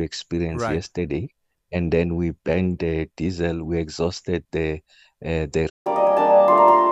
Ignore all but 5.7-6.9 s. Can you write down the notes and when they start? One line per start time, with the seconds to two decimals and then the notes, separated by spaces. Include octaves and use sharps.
5.86 G3 A#3 D4 D5
5.96 D#5
6.07 G#5
6.17 G3 A#3 D4 A5
6.48 A3 D4 F4 C6
6.58 A#5
6.68 C6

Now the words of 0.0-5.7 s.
experienced right. yesterday, and then we burned the diesel. We exhausted the uh, the